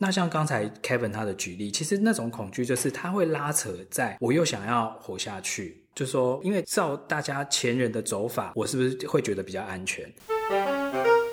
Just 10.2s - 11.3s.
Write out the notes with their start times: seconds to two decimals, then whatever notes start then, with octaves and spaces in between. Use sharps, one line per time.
10.29 A4
10.50 G3
10.65 C#4
10.92 C3
11.04 A#4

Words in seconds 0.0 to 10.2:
那像刚才 Kevin 他的举例，其实那种恐惧就是他会拉扯在我又想要活下去。就说，因为照大家前人的走法，我是不是会觉得比较安全？